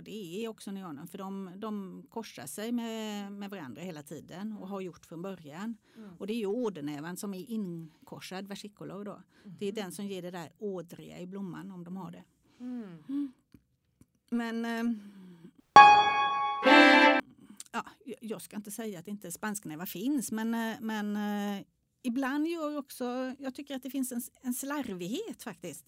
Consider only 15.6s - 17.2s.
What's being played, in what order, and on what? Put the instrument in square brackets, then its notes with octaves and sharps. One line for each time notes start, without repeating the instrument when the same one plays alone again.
[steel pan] G#5 [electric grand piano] C#6
[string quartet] C4 D4 E4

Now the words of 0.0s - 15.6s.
det är också neonen för de, de korsar sig med, med varandra hela tiden och har gjort från början. Mm. Och det är ju ådernävan som är inkorsad, versicolor då. Mm. Det är den som ger det där ådriga i blomman om de har det. Mm. Men uh,